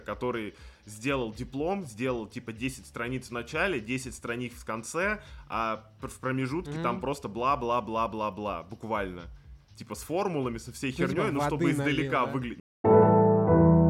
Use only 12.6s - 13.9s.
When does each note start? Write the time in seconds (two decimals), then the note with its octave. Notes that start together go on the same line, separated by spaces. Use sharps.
12.84 A2 E3 G3 A4
12.93 B4
13.02 A4
13.47 E2 E3 G3 B4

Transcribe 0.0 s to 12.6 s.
который сделал диплом, сделал, типа, 10 страниц в начале, 10 страниц в конце, а в промежутке там просто бла-бла-бла-бла-бла, буквально. Типа с формулами, со всей типа, херней, ну, чтобы издалека выглядеть.